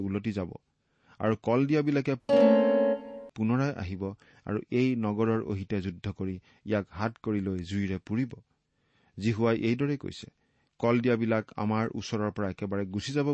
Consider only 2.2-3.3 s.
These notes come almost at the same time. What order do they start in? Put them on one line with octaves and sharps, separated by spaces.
C#4 A#3 C4 A3